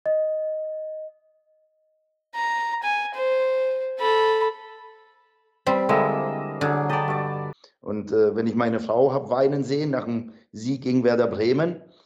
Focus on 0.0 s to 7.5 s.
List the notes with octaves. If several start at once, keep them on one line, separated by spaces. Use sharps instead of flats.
D#5
A#5
G#5
C5
A4 B5
G3 C4 B5
D3 G#3 A#3 E4 D#5 E6
D3 F#3 G#4 D6
D5 D#5 G5 A5 B5
G2 F#4 D5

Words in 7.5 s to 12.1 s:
Und äh, wenn ich meine Frau habe weinen sehen nach dem Sieg gegen Werder Bremen,